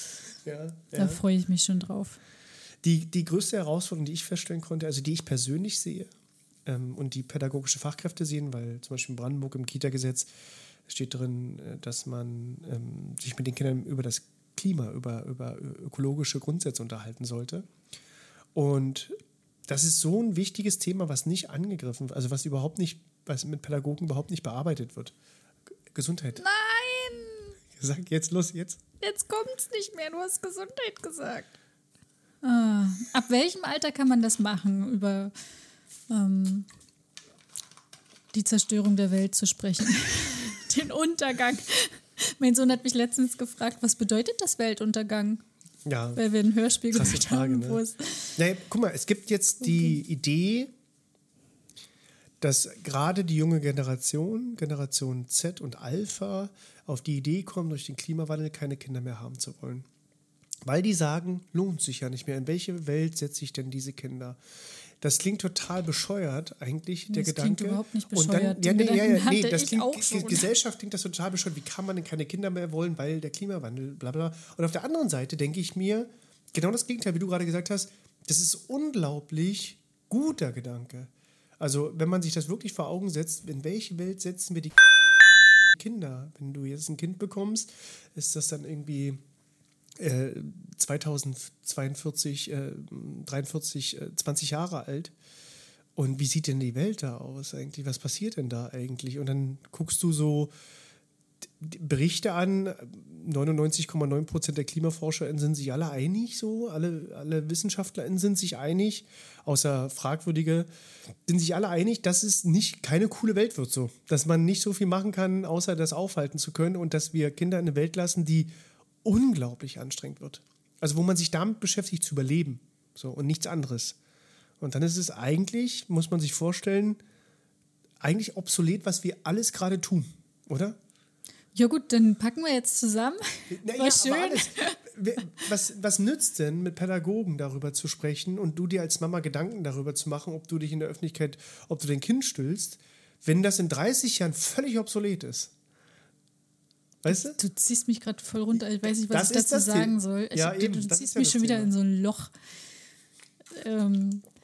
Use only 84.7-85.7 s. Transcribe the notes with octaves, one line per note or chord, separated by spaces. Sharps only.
G6
A6